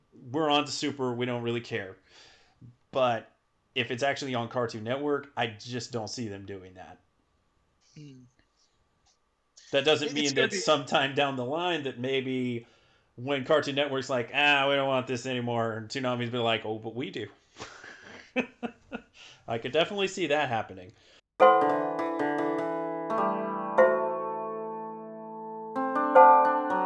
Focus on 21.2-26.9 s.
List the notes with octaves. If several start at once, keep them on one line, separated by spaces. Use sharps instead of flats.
E3 A4 C5 F#5 C6
D3
E3
E3
D3
E3
E3
A3
G3
A3 F#4 C5 E5
C4
D4
D4 C5 F#5 A5
D4
F#3